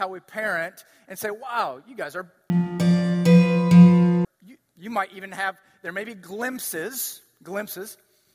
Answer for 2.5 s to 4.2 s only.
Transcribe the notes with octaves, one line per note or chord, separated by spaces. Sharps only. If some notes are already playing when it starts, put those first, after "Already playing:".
Already playing: F3
F3 D5
F3 B4
F3